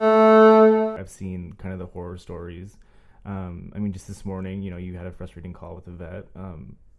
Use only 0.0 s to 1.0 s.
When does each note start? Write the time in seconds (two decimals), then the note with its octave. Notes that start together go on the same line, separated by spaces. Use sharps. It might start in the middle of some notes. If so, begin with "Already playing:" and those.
Already playing: A3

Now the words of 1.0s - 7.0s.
I've seen kind of the horror stories. Um, I mean, just this morning, you know, you had a frustrating call with a vet. Um,